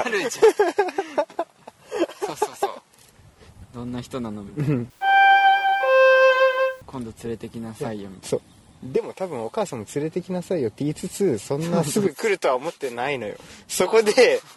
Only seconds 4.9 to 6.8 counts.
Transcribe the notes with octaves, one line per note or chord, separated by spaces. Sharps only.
G5
C5